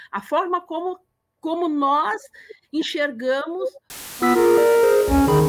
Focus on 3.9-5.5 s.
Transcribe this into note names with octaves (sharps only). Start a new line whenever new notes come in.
B3 F4 E6 B6
F4 G#4 A#4
D5
G#4 C5
A#1 D#2 C#4
D3 D#3 G#4 B5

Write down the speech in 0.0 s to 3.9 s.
A forma como, como nós enxergamos